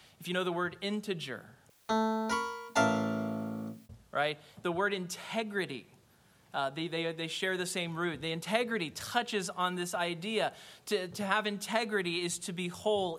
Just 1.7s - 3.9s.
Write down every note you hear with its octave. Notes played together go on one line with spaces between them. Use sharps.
A3
A#4 B5 C#6
A1 A#4 E5 F5 A5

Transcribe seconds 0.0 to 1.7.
if you know the word integer,